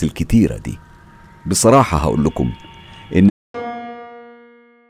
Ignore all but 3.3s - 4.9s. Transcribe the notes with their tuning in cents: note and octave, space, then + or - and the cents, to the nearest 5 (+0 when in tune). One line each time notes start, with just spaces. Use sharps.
A#3 +30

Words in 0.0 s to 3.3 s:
الكتيرة دي. بصراحة هقول لكم إن